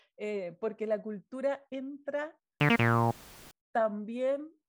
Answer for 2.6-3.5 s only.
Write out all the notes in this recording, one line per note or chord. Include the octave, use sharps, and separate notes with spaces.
D3
A#3
A#2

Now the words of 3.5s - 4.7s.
también